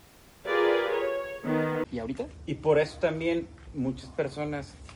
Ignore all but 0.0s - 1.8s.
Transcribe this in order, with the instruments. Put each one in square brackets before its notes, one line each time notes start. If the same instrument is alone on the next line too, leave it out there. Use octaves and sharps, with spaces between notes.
[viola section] F4 G4 G#4 A#4 B4 D5
C#5
D#3 B3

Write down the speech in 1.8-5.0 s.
Y ahorita, Y por eso también muchas personas